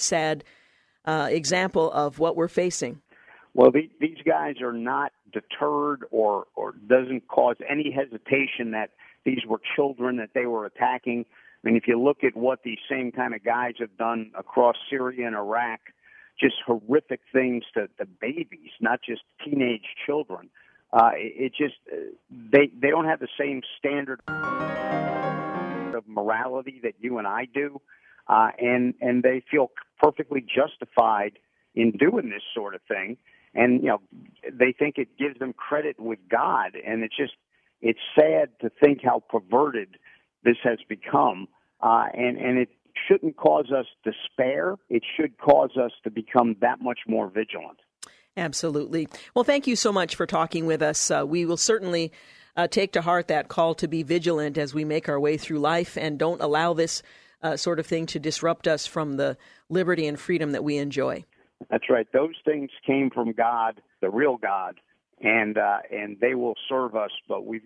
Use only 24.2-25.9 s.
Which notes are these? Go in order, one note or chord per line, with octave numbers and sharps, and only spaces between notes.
D#3 F6
G3 C4 C#6
D#3 D#5
C#5
G3 C4 D#5
D#3 F5
G3 C4
C5
D#3 C#5
G3 C4
F3
A#3 C#4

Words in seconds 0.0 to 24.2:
sad uh, example of what we're facing. Well, the, these guys are not deterred or or doesn't cause any hesitation that these were children that they were attacking. I mean, if you look at what these same kind of guys have done across Syria and Iraq, just horrific things to, to babies, not just teenage children uh, it, it just they they don't have the same standard